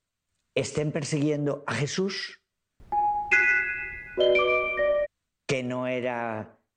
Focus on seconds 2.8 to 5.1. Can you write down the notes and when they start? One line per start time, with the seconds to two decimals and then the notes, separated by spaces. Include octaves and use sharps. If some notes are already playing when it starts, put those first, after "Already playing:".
2.92 G#5
3.31 F#6 G#6 B6 C7 D#7 E7
4.17 F#4 B4 D5 D#5 G7
4.35 D6 D7
4.77 D5 A#6